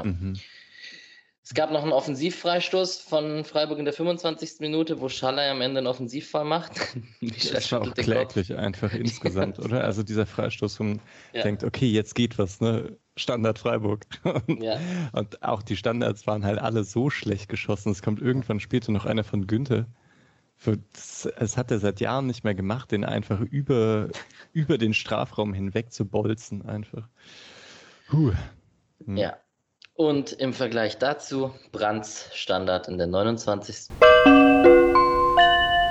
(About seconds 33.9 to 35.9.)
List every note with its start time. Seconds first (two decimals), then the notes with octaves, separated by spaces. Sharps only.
34.02 B4 D#5 D6 G6 F#7
34.26 C#4 F#5 E7
34.64 F4 B4
34.95 C6
35.37 F5 A6 F#7